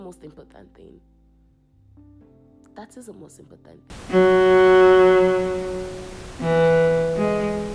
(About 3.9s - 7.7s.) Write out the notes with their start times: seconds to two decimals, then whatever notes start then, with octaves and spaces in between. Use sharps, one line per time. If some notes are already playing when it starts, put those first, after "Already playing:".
4.10 F#3
6.41 E3
7.17 G#3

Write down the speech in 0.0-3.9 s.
most important thing. That is the most important